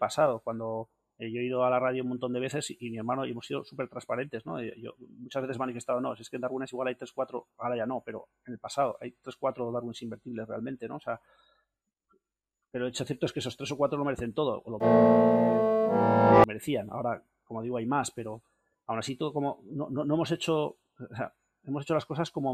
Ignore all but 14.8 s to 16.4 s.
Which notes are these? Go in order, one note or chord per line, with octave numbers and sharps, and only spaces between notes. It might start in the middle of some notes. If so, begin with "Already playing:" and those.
Already playing: A#2 F3 A3
A3
A2 E3 G3 A#3
E4 G4